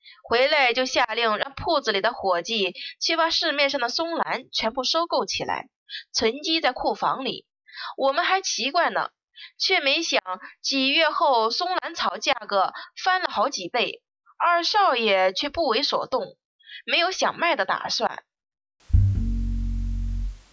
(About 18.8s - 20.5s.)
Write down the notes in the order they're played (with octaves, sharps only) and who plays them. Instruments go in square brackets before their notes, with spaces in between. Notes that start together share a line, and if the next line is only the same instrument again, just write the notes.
[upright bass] G2
F#1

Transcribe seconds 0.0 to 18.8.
回来就下令让铺子里的伙计去把市面上的松兰全部收购起来，存积在库房里。我们还奇怪呢，却没想几月后松兰草价格翻了好几倍，二少爷却不为所动，没有想卖的打算。